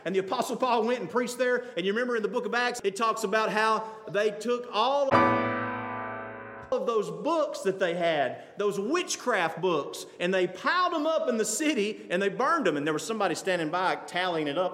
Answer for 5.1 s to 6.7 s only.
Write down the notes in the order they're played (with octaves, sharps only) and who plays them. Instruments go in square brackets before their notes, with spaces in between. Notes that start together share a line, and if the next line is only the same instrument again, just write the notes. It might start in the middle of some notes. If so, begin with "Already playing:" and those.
[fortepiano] A#1 A2 B3 E4 B5 D6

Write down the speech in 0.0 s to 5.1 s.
And the Apostle Paul went and preached there. And you remember in the book of Acts, it talks about how they took all